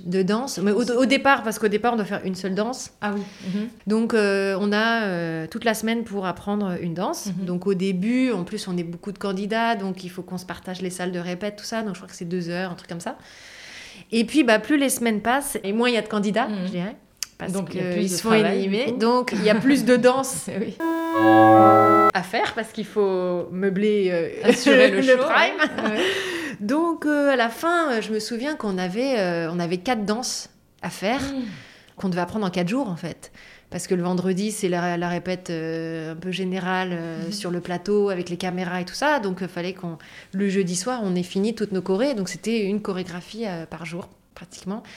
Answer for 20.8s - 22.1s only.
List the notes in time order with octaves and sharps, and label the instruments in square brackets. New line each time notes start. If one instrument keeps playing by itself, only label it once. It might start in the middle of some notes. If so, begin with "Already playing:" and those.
Already playing: [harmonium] E4
[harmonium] A2 [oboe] C#5
[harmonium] G#3 [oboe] E5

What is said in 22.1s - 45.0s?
à faire parce qu'il faut meubler euh, Assurer le, show, prime. ouais. Ouais. Donc à la fin, je me souviens qu'on avait, on avait quatre danses à faire, mmh. qu'on devait apprendre en quatre jours en fait parce que le vendredi, c'est la, répète euh, un peu générale euh, mhm. sur le plateau avec les caméras et tout ça. Donc, il fallait qu'on. Le jeudi soir, on ait fini toutes nos chorés. Donc, c'était une chorégraphie euh, par jour, pratiquement.